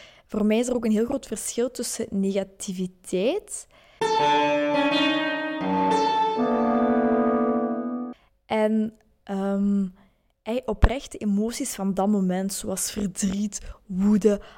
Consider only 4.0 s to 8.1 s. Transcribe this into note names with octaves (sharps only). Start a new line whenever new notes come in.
A4
D3
C#4
D#4
F#2
A4
D3 E3 A#3 B3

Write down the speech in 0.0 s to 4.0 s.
voor mij is er ook een heel groot verschil tussen negativiteit